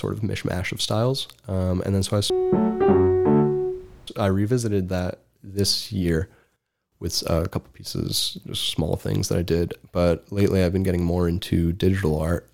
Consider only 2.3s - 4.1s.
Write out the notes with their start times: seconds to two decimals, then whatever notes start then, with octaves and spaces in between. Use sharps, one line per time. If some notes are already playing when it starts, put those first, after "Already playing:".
Already playing: F#4
2.52 F#3 A3
2.80 G4
2.88 F#2 F#4
3.25 D3 A3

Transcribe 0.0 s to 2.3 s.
sort of mishmash of styles. Um, and then so